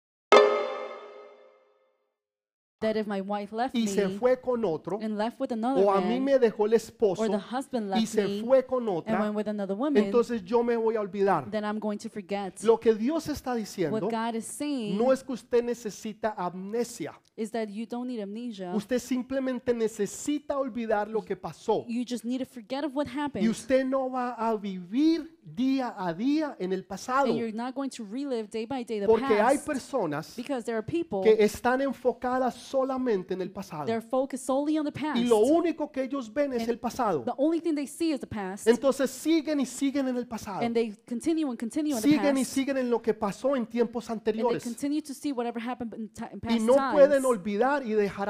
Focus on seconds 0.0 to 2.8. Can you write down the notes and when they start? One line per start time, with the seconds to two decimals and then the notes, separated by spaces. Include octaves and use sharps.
0.32 G#4 C5 D5